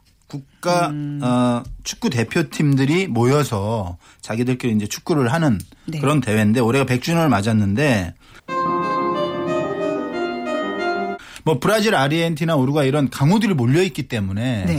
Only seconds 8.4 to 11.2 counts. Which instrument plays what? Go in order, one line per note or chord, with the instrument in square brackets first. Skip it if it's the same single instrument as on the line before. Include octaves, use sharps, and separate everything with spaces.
[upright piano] F3 [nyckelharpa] C5
[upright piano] F3
[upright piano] G#3 [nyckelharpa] C5
[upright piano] F3
[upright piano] F3 [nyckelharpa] D5
[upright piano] F3
[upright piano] F3 [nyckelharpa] D#5
[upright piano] G4
[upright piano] D4 [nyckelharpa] D#5
[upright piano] B3
[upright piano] F4 [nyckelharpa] F5
[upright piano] B3
[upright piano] D4 [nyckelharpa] D#5
[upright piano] G3
[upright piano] F4 [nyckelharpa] F5
[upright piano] G3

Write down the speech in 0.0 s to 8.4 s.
국가 음. 어, 축구 대표팀들이 모여서 자기들끼리 이제 축구를 하는 네. 그런 대회인데 올해가 100주년을 맞았는데